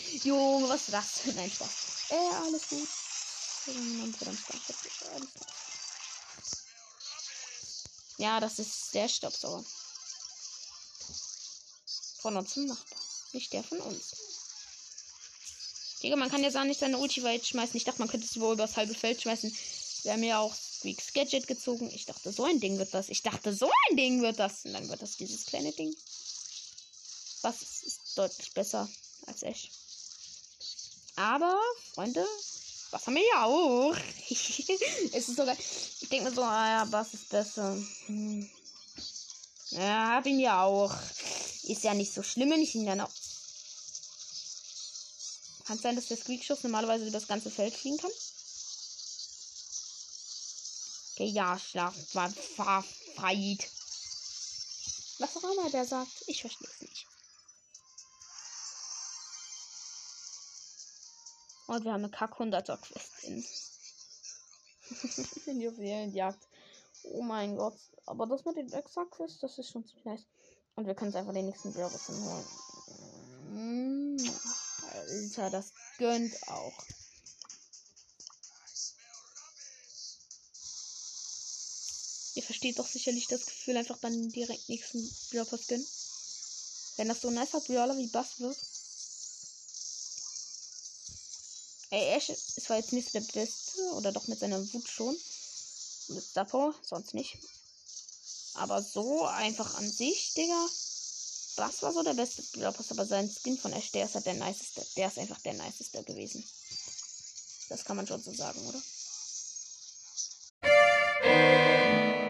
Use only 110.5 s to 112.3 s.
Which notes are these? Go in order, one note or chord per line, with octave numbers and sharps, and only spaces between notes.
D5 F5
D#3 B3 C5 D5
D#3 A3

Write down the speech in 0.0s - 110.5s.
Junge, was ist das? Nein, Spaß. Äh, alles gut. Ja, das ist der Staubsauger. Von unserem Nachbar. Nicht der von uns. Digga, man kann jetzt auch nicht seine Ulti weit schmeißen. Ich dachte, man könnte es wohl übers halbe Feld schmeißen. Haben ja auch Squeaks Gadget gezogen. Ich dachte, so ein Ding wird das. Ich dachte, so ein Ding wird das. Und dann wird das dieses kleine Ding. Was ist, deutlich besser als Ash. Aber, Freunde, was haben wir ja auch? es ist sogar. Ich denke mir so, ah ja, was ist besser? Hm. Ja, hab ihn ja auch. Ist ja nicht so schlimm, wenn ich ihn dann auch. Kann sein, dass der Squeakschuss normalerweise über das ganze Feld fliegen kann. Okay, ja, Schlaf war Fight. Was auch immer der sagt, ich verstehe es nicht. Und wir haben eine Kack 100er Quest in. in Juwelenjagd. Oh mein Gott. Aber das mit den Extra Quest, das ist schon ziemlich nice. Und wir können es einfach den nächsten Brawler holen. Mm. Alter, das gönnt auch. Ihr versteht doch sicherlich das Gefühl, einfach dann direkt nächsten Brawler gönnen. Wenn das so ein nicer Brawler wie Bass wird. Ey, Ash ist zwar jetzt nicht der Beste, oder doch mit seiner Wut schon. Mit Sapo, sonst nicht. Aber so einfach an sich, Digga. Das war so der beste Brawlpass, aber sein Skin von Ash, der ist halt der niceste. Der ist einfach der niceste gewesen. Das kann man schon so sagen, oder?